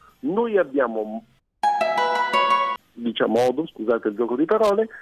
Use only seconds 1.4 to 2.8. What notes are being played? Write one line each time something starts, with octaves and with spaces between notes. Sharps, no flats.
G#5
E5
B4
B5
C#5
C#6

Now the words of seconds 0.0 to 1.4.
noi abbiamo